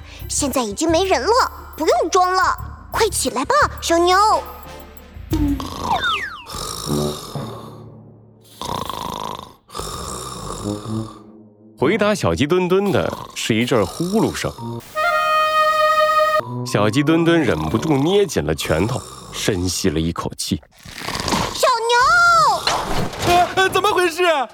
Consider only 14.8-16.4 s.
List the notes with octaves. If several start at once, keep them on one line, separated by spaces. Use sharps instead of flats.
D#5
F5
D#5